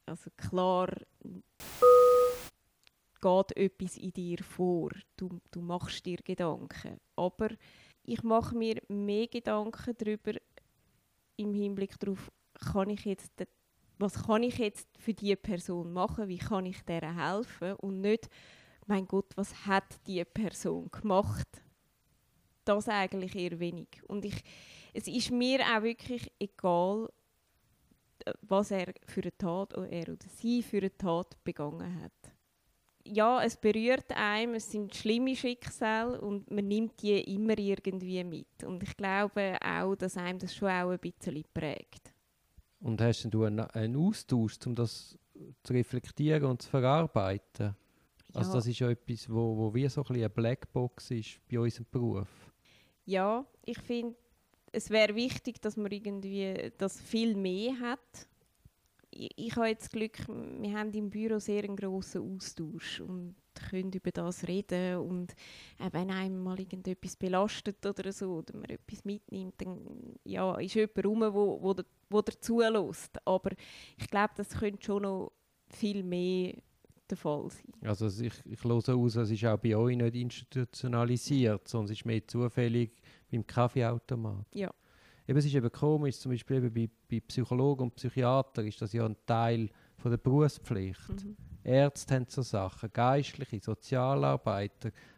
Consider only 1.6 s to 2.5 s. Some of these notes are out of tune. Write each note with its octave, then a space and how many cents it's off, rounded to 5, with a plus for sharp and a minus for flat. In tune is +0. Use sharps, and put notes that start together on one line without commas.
B4 +0 D#6 +0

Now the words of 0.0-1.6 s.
Also klar